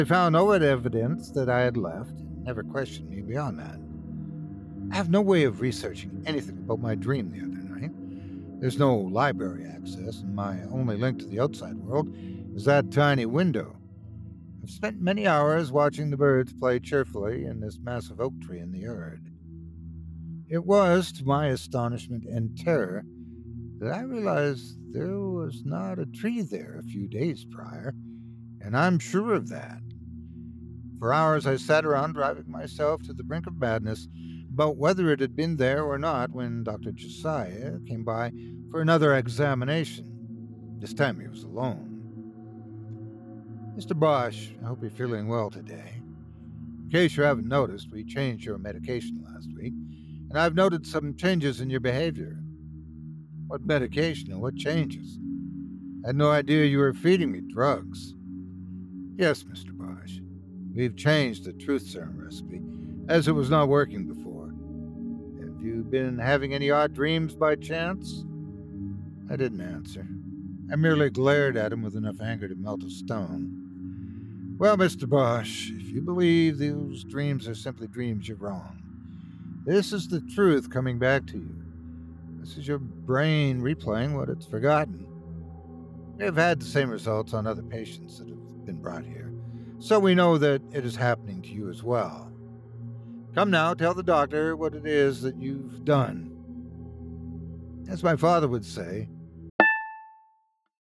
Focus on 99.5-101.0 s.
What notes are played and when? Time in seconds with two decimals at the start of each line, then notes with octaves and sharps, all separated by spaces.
99.60 A5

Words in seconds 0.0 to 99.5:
they found no evidence that I had left and never questioned me beyond that. I have no way of researching anything about my dream the other. There's no library access, and my only link to the outside world is that tiny window. I've spent many hours watching the birds play cheerfully in this massive oak tree in the yard. It was, to my astonishment and terror, that I realized there was not a tree there a few days prior, and I'm sure of that. For hours I sat around driving myself to the brink of madness about whether it had been there or not when Dr. Josiah came by for another examination. This time he was alone. Mr. Bosch, I hope you're feeling well today. In case you haven't noticed, we changed your medication last week, and I've noted some changes in your behavior. What medication and what changes? I had no idea you were feeding me drugs. Yes, Mr. Bosch. We've changed the truth serum recipe, as it was not working before. Have you been having any odd dreams by chance? I didn't answer. I merely glared at him with enough anger to melt a stone. Well, Mr. Bosch, if you believe those dreams are simply dreams, you're wrong. This is the truth coming back to you. This is your brain replaying what it's forgotten. We have had the same results on other patients that have been brought here, so we know that it is happening to you as well. Come now, tell the doctor what it is that you've done. As my father would say,